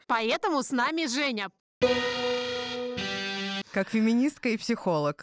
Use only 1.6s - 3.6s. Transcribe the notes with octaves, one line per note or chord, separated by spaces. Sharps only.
B3 A#4 B4
G3 G4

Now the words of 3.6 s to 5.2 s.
Как феминистка и психолог.